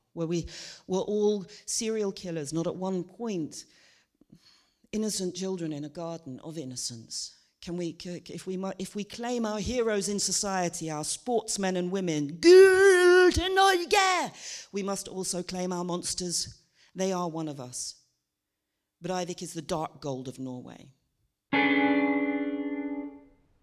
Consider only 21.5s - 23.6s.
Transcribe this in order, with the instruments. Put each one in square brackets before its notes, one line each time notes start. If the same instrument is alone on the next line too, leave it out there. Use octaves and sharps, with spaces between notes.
[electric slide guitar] C#4 D4 G#4 A4 B4 D5